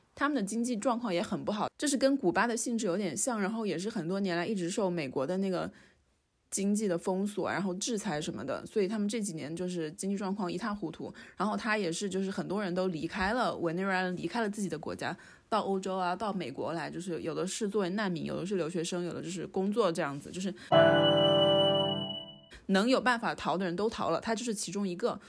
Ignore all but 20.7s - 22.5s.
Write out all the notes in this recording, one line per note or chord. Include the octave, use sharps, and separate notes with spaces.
G#2 D3 E3 G3 E5 F#7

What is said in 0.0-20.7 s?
他们的经济状况也很不好，这是跟古巴的性质有点像，然后也是很多年来一直受美国的那个经济的封锁，然后制裁什么的，所以他们这几年就是经济状况一塌糊涂。然后他也是，就是很多人都离开了委内瑞拉，离开了自己的国家。到欧洲啊，到美国来，就是有的是作为难民，有的是留学生，有的就是工作这样子，就是